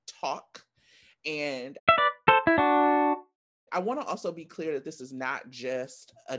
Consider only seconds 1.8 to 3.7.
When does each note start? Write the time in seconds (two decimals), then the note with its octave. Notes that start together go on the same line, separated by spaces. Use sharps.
1.89 E5
1.98 B4 D5
2.28 A4 C5
2.47 E4
2.58 D4 F#4